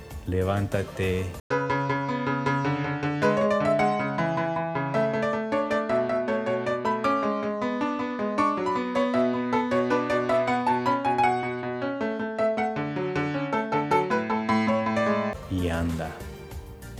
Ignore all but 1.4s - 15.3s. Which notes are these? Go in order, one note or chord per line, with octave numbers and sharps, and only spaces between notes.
C#3 B4
C#3
C#3
B3
C#3
C#3
D3
D3
D3
G#3 B4
C#5
G#3
D5
D3 E5
G#3 F#5
C#3
E3
E3
E3
C#3
A3 E5
A3
D5
A3
D4 C#5
A3 D5
B2 E5
B2 E5
A3 C#5
B2 C#5
B2 D5
A3 B5
C#4 D6
G#3
G#3
B3
D4
B3
G#3
D4 C#6
F#3
B5
B3
B3 C#5
B2 E5
B3
B3 A4
B2 C#5
D4 B4
B2 D5
B3 E5
B3 F#5
B2 A5
C#4 B5
B2 G#5
G#5
B2 F#5
B2
B2
C#4
A3
A3
A3 E5
A3 F#5
D3
F#3
D3
C#4
A3 A4
D3 A4
F#3 A4
A2 B4
A2 A4
A2
A2 C#5
A2
D5
G#3